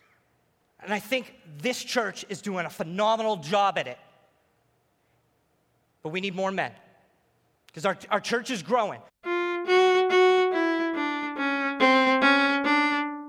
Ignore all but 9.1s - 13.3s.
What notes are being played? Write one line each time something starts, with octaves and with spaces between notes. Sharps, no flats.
F4
F#4
F#4
E4
D4
C#4
C4
C#4
D4